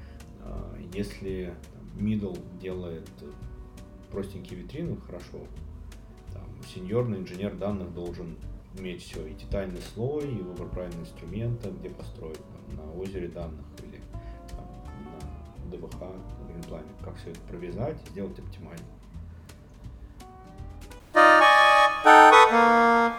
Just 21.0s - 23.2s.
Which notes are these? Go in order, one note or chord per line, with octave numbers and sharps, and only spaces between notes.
D#4 F4 D5 D#5
D5 D#5 G#5 C#6
D#4 A4 F#5 G5
A4 B4 C#6 D#6
A#3